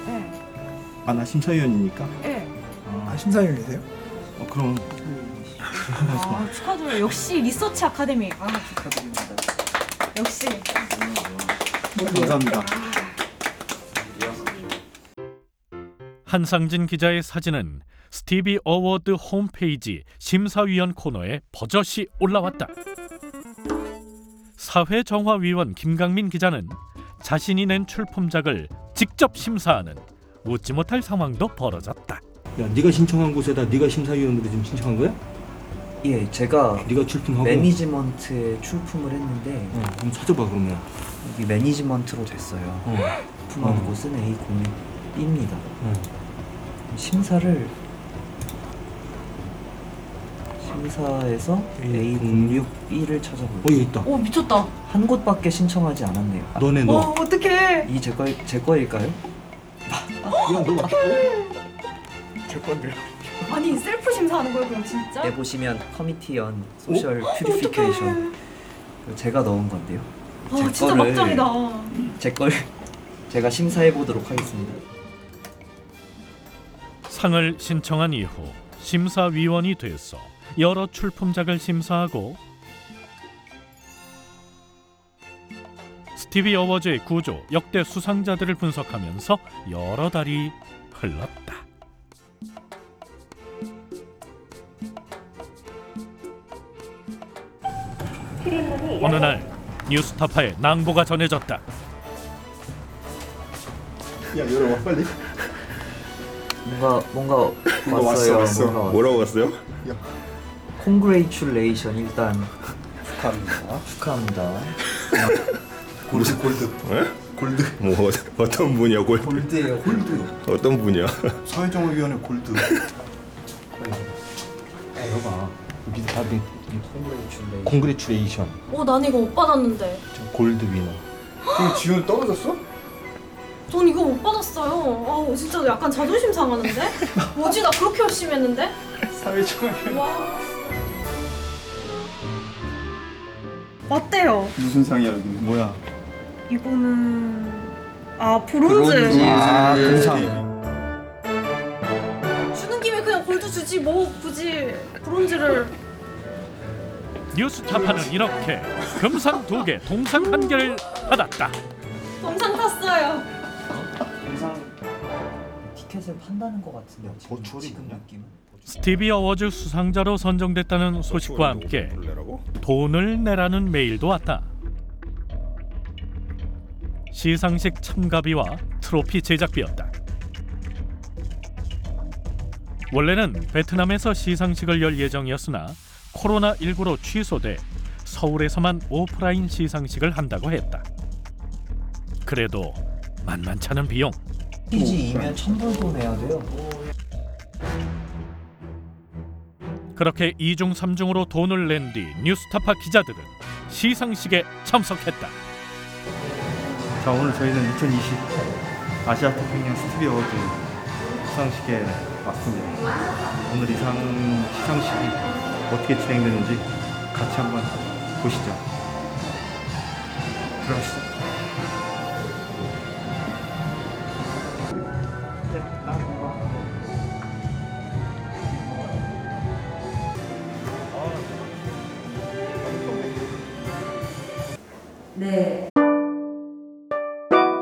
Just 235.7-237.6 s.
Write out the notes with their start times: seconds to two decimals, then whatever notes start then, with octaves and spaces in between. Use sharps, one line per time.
235.76 D4 B4 D5
236.91 D5
237.31 E4 F#4 B4 D#5 F#5 D6